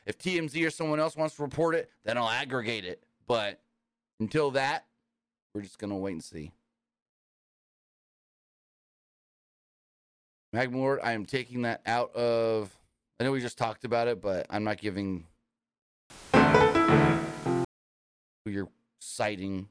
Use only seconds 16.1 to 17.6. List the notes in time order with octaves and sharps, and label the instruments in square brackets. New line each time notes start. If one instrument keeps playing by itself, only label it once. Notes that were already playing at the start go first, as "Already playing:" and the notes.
[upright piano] E1 D2 D3 A3 C4
B4
A4
E4
E1 D2 D3 A3
C3 F3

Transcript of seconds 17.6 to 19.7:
who you're citing